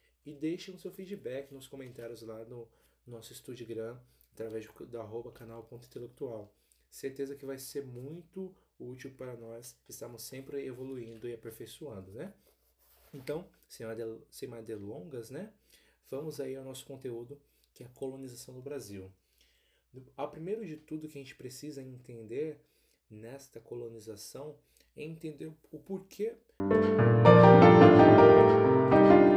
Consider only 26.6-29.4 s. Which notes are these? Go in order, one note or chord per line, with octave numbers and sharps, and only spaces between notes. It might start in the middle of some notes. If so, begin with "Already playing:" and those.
Already playing: G2
A3
A#2
F3 A#4 D5
G4 A#4
G2
F4 A4
A2 D4 F4
D#4 G4
A2
G4 A#4
A3
C3
G3 D#4 G4
D4 F4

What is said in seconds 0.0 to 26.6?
e deixem o seu feedback nos comentários lá no nosso Instagram através do arroba canal.intelectual. Certeza que vai ser muito útil para nós, estamos sempre evoluindo e aperfeiçoando, né? Então, sem mais, delongas, né? Vamos aí ao nosso conteúdo, que é a colonização do Brasil. A primeiro de tudo que a gente precisa entender nesta colonização é entender o porquê